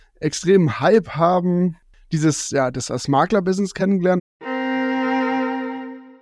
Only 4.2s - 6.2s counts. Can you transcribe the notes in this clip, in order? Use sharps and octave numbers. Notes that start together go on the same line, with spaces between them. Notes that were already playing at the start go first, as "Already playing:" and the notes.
C4 A#4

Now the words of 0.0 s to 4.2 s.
extrem Hype haben. Dieses, ja, das als Makler-Business kennengelernt.